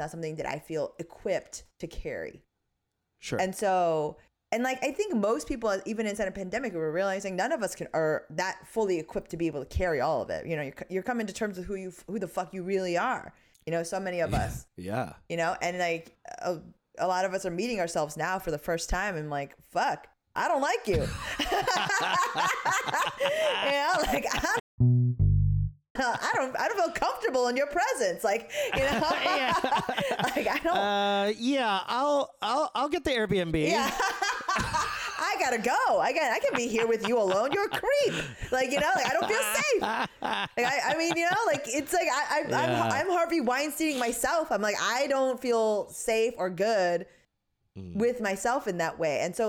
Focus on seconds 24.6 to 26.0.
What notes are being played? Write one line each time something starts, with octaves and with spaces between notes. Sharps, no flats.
B2
G1